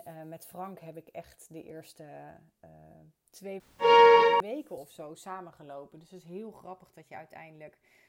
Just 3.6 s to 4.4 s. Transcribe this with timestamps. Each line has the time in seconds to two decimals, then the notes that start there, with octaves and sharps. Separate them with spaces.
3.82 A#4 C#5 A#5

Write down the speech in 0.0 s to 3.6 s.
uh, met Frank heb ik echt de eerste uh, twee